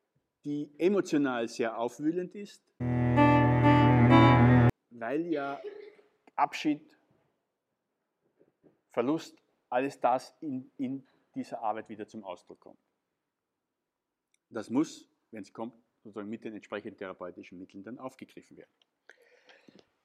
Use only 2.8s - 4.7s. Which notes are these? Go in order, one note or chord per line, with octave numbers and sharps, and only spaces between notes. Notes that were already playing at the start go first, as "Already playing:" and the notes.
Already playing: E2 B2
D4
D4
C#4 E4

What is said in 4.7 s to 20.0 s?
weil ja Abschied, Verlust, alles das in, in dieser Arbeit wieder zum Ausdruck kommt. Das muss, wenn es kommt, sozusagen mit den entsprechenden therapeutischen Mitteln dann aufgegriffen werden.